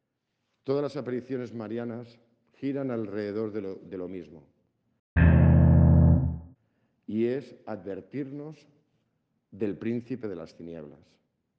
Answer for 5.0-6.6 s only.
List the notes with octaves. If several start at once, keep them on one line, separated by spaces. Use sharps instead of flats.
E2 C3